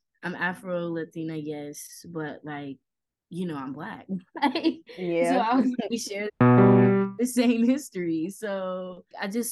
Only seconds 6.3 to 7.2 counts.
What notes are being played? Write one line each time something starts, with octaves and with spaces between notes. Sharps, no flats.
B2
G3